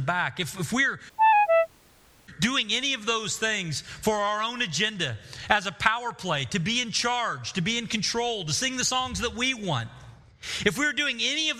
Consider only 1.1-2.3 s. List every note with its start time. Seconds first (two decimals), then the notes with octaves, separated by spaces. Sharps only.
1.19 A5
1.33 G#5
1.48 E5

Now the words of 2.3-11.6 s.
doing any of those things for our own agenda as a power play, to be in charge, to be in control, to sing the songs that we want, if we're doing any of